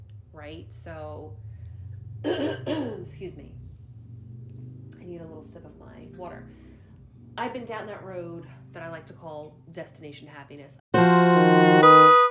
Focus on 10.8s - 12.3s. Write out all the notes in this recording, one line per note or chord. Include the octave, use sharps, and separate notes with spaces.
F3 F#4 C5
D#3
B4 D#6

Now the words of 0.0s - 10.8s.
right? So excuse me. I need a little sip of my water I've been down that road that I like to call destination happiness.